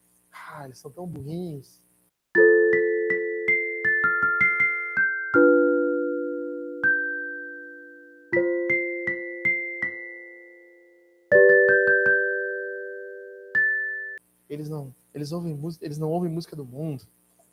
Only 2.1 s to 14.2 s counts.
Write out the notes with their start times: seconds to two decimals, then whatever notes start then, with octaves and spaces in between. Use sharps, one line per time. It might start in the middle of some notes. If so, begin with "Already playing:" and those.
2.35 F4 A4 C5 A6
2.73 B6
3.10 B6
3.48 C7
3.85 A6
4.04 F6
4.23 F6
4.41 C7
4.60 C7
4.97 G6
5.34 D4 F4 B4 F6
6.84 G6
8.32 F4 C5 B6
8.70 C7
9.07 B6
9.45 C7
9.82 B6
11.32 G4 B4 D5 A6
11.49 A6
11.69 G6
11.87 G6
12.06 G6
13.55 A6